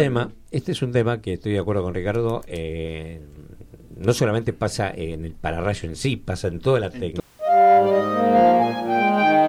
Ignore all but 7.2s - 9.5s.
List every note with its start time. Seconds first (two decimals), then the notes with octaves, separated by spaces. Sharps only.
7.42 D#5
7.48 G3 F5
7.69 G#2
7.84 D5
7.90 G#2 D#5
8.11 A#3
8.32 F3 F5
8.53 A#2
8.60 G#5
8.75 A#2
8.89 G5
8.95 G#3
9.16 D#3 G5